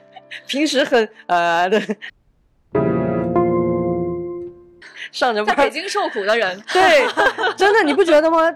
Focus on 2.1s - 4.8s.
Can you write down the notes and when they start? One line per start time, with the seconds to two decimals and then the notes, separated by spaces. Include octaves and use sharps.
2.75 E2 A#2 C#3 F3 G3 E4
3.36 F4 C6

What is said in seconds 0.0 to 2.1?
平时很呃的